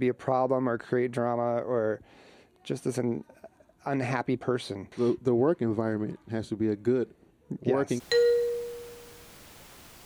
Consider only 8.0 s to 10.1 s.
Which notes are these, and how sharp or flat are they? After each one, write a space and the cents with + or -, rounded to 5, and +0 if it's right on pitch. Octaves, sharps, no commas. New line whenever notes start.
A#4 +35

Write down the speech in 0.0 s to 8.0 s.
be a problem or create drama or just as an unhappy person. The the work environment has to be a good working